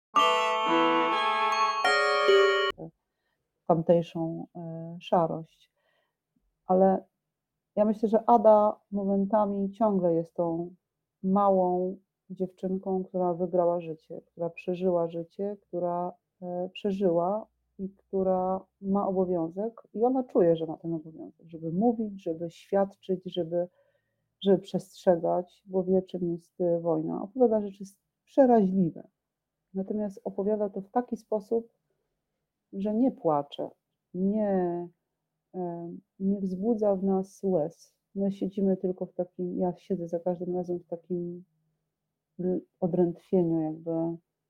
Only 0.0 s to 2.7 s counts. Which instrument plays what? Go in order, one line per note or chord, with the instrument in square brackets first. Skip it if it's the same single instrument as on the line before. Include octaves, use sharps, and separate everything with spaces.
[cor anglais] A3 [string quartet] B4 E5 [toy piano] D6 [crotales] F7 G7
[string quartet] E3 B3
G#4 G#5
[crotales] C#6
[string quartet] G#4 C#5 D5 [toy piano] F#5 [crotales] F6 A#6 D7
[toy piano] G4 [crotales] F#7